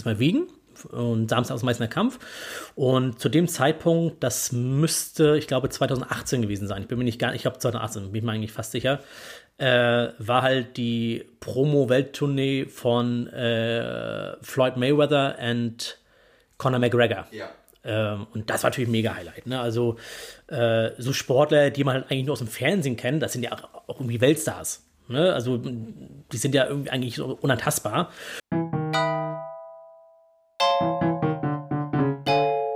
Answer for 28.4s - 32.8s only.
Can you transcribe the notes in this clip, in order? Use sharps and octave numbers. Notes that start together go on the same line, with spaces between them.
E3
D#3
E5 G5 B5 D#6 F#6
C#5 F5 A5 C6
E3
E3
D#3
D3
D3
D3
C#3
D3 A4 C#5 F5 G#5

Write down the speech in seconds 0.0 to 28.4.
mal wegen, und Samstag ist meistens der Kampf. Und zu dem Zeitpunkt, das müsste, ich glaube, 2018 gewesen sein. Ich bin mir nicht gar nicht, ich glaube 2018, bin ich mir eigentlich fast sicher. Äh, war halt die Promo-Welttournee von äh, Floyd Mayweather und Conor McGregor. Ja. Ähm, und das war natürlich ein mega Highlight. Ne? Also äh, so Sportler, die man halt eigentlich nur aus dem Fernsehen kennt, das sind ja auch, auch irgendwie Weltstars. Ne? Also die sind ja irgendwie eigentlich so unantastbar.